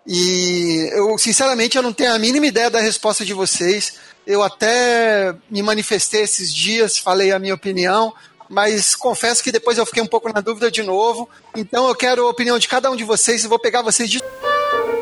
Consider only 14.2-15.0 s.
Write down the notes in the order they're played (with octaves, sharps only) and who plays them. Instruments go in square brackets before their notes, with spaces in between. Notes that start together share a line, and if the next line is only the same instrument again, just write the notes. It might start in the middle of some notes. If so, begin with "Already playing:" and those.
Already playing: [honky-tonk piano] C5
[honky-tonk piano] B4 [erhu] D5
[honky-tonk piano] A#4
A4
A#4